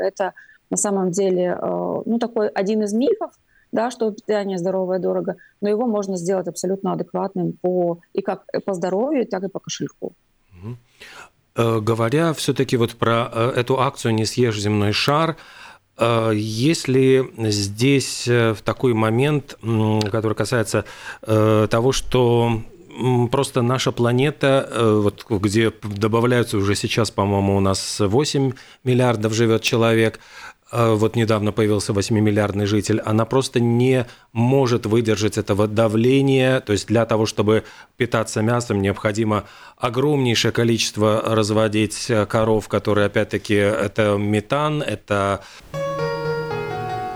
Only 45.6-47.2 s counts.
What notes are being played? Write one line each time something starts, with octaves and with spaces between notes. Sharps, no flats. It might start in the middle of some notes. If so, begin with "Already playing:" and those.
D#3 C#5
D#3 A#4
D#3 A#4
A#2 G#4
F#4
A#2
F#4